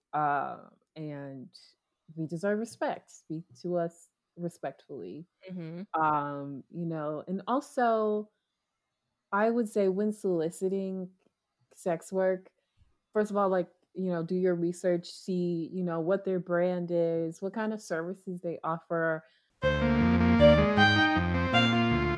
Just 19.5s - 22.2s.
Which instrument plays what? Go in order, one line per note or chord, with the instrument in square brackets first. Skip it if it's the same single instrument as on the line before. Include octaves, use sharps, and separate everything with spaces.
[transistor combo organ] D2 [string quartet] C5
[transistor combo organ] A#3
F2
A#3
[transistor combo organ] D#2 [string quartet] D5
[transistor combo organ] G#3
[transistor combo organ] G#2 [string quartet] G5
[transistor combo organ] D#4
F2
C4
[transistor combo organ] A#2 [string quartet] F5
[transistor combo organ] F4
D2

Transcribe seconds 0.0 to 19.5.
Uh, and we deserve respect. Speak to us respectfully. Mm-hmm. Um, you know, and also I would say when soliciting sex work, first of all, like, you know, do your research, see, you know, what their brand is, what kind of services they offer.